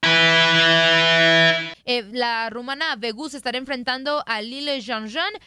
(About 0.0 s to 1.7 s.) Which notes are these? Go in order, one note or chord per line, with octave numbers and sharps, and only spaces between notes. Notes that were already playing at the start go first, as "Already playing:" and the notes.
E4 B4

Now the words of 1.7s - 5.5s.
Eh, la rumana Vegu se estará enfrentando a Lille Jean-Jean.